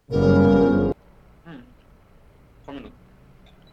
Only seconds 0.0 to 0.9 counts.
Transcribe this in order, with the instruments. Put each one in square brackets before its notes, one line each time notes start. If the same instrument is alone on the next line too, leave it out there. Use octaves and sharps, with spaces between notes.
[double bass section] F#1 G3 B3 [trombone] C#3 [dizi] A#4
[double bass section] G1 F3